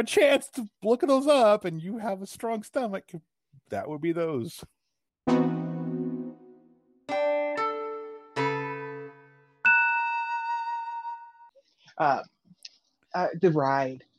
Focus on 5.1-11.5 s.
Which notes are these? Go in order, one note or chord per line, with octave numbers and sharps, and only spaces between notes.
E3 B3 C4 D#4 F#4
D4 G5
A4
C#3 A4 B4
A#5 F#6 E7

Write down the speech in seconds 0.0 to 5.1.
chance to look at those up, and you have a strong stomach, that would be those.